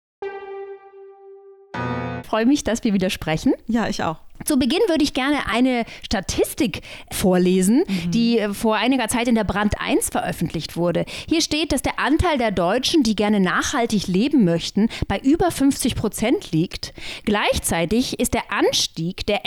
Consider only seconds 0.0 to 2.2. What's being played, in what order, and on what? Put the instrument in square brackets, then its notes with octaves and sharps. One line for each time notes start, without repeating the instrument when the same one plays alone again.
[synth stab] G4
[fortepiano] F2 [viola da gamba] B2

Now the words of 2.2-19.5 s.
freue mich, dass wir wieder sprechen. Ja, ich auch. Zu Beginn würde ich gerne eine Statistik vorlesen, die äh, vor einiger Zeit in der Brand 1 veröffentlicht wurde. Hier steht, dass der Anteil der Deutschen, die gerne nachhaltig leben möchten, bei über 50 Prozent liegt. Gleichzeitig ist der Anstieg der